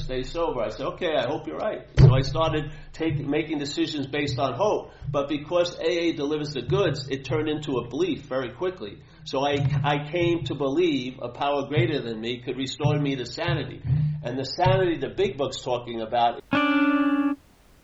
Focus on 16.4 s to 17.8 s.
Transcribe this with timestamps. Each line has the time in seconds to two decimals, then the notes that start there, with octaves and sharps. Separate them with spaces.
16.53 C#4 D4 D5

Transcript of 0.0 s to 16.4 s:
stay sober. I said, okay, I hope you're right. So I started taking, making decisions based on hope. But because AA delivers the goods, it turned into a belief very quickly. So I, I came to believe a power greater than me could restore me to sanity. And the sanity the big book's talking about